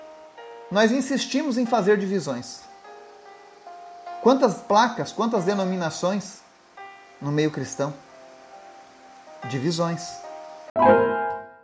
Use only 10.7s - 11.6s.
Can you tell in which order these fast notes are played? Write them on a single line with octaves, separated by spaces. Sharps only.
E5 B5 G#5 C5 A#4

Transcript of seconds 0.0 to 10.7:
nós insistimos em fazer divisões. Quantas placas, quantas denominações no meio cristão? Divisões,